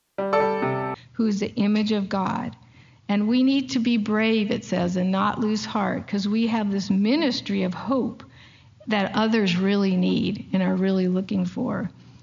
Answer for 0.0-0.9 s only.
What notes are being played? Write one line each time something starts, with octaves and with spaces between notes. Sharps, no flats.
G3
A4 D5
G3
C3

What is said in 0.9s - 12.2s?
who is the image of God. And we need to be brave, it says, and not lose heart, because we have this ministry of hope that others really need and are really looking for.